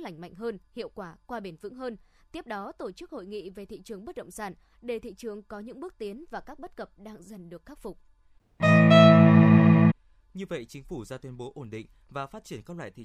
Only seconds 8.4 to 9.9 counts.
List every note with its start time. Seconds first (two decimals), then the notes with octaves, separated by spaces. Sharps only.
8.62 A2 E3 D#5
8.90 E5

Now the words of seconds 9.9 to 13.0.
Như vậy, chính phủ ra tuyên bố ổn định và phát triển các loại thị